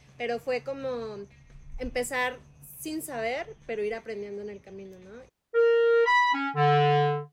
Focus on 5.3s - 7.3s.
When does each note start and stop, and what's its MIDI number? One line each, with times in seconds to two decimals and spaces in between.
5.55 6.03 70
6.06 6.29 83
6.34 6.48 61
6.56 7.20 50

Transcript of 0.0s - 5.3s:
Pero fue como empezar sin saber, pero ir aprendiendo en el camino, ¿no?